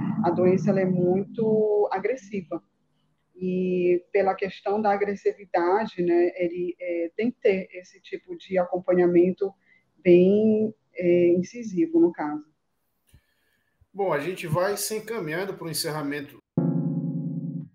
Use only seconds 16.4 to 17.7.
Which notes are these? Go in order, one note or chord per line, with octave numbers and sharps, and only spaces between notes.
D3 E3 F3 A#3 C4 C#4